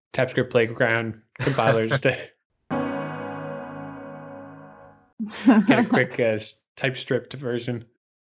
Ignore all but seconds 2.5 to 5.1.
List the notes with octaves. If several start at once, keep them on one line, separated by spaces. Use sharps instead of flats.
G#1 B3 C#4